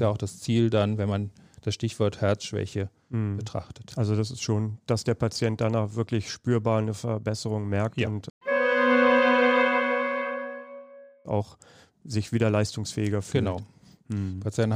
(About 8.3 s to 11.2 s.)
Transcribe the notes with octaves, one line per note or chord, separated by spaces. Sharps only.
B3 C5 C#5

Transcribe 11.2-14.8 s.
auch sich wieder leistungsfähiger fühlt. Genau. Mhm. Patienten